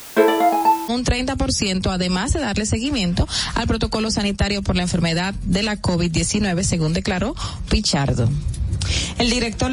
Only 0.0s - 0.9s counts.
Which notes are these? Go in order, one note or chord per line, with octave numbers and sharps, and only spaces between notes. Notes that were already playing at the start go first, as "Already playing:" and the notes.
E4 A4 C5
D5
F5
G#5
A5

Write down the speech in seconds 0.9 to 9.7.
un 30%, además de darle seguimiento al protocolo sanitario por la enfermedad de la COVID-19, según declaró Pichardo. El director